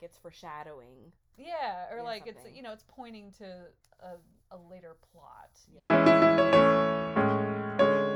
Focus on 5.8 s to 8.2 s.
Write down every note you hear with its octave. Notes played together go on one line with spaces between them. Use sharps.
E3 G#3 C#4 E4
E4
E4
C#5
E3 A3 C#4 C#5
A2 G#3 C#4
D3 G#3 C#4 C#5